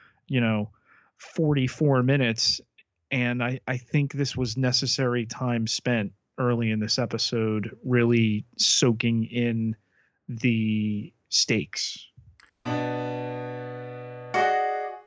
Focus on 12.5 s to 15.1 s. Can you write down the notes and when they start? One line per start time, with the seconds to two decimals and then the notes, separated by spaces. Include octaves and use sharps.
12.65 B2 B3 D4
14.34 F#4 G#4 D5 D#5 F#5